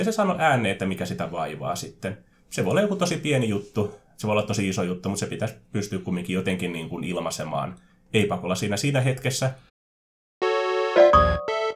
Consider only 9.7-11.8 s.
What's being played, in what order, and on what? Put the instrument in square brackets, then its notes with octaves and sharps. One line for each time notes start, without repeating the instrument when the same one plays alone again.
[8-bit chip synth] F#4 A4 C#5
[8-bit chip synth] F4 E5 [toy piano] C5 D5 F#5
[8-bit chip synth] A#1 D#2 G#6 [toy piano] C#6 D#6
[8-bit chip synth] A4 E5